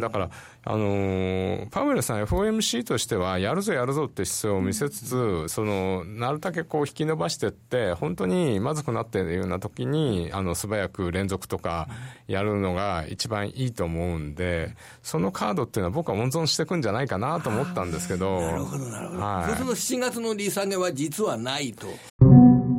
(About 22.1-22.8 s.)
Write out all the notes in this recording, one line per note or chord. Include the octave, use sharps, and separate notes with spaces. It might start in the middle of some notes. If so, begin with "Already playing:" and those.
C3
F#3
B3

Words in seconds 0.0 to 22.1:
だから、あのー、パウエルさん FOMC としては、やるぞやるぞって姿勢を見せつつ、その、なるだけこう引き伸ばしてって、本当にまずくなっているような時に、あの、素早く連続とか やるのが一番いいと思うんで、そのカードっていうのは僕は温存していくんじゃないかなと思ったんですけど。なるほど、なるほど。はい、そうすると7月の利下げは実はないと